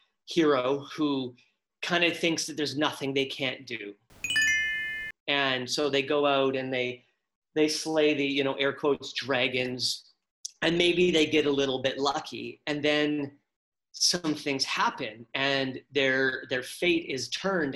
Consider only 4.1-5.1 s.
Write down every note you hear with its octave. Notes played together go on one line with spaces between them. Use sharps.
D#7
F#7
A6
D#7
C7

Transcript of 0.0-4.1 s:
hero who kind of thinks that there's nothing they can't do.